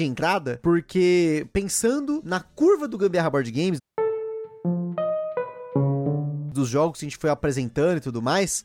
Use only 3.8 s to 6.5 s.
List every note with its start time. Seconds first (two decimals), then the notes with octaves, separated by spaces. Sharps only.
3.98 A4
4.65 F3
4.98 D#5
5.37 B4
5.76 C#3
6.06 D3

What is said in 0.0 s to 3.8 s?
entrada, porque pensando na curva do Gambiarra Board Games,